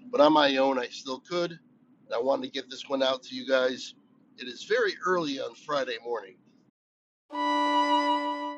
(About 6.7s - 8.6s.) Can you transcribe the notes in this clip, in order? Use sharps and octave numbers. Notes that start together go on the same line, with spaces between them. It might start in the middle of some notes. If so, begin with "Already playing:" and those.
D4 B5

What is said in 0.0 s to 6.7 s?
But on my own, I still could. I wanted to get this one out to you guys. It is very early on Friday morning,